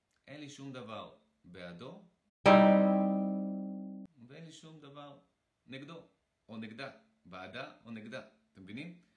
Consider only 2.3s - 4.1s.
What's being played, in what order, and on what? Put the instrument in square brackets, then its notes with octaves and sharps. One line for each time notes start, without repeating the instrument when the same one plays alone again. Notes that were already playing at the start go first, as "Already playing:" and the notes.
[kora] G3 C4 D#4 E4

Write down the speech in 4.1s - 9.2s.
ואין לי שום דבר נגדו, או נגדה, בעדה או נגדה. אתם מבינים?